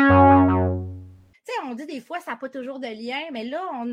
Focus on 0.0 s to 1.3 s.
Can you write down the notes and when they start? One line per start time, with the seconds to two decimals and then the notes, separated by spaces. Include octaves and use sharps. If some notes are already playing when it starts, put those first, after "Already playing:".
Already playing: C#4
0.09 F#2
0.29 F#2
0.48 F#2